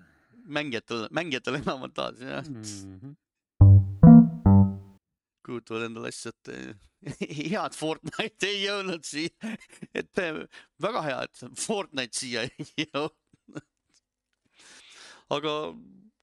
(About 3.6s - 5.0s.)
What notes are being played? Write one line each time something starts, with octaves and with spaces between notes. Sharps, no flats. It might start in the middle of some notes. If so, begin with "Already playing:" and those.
G2
E3 A#3
G2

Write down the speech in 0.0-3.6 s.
mängijatel, mängijatel enam fantaasia jah, mm. -hmm.